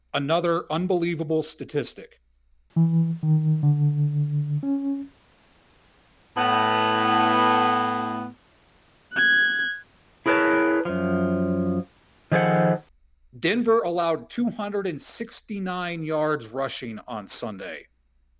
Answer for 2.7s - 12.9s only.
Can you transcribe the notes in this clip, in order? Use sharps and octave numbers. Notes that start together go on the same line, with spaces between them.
E3
D#3
D3
C#4
A2 B3
F#6 G#6
E4 G#4 A#4 B4 C#5 A5
F#2 F3
D#3 F3 G#4 A4 C5 F#5